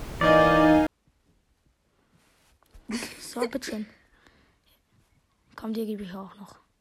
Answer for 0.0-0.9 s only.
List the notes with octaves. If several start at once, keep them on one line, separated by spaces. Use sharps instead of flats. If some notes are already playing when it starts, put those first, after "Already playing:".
E3 A#3 D#4 D5 D#5 F5 G#5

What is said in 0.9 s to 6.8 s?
Ja. So, bitteschön. Komm, dir gebe ich auch noch.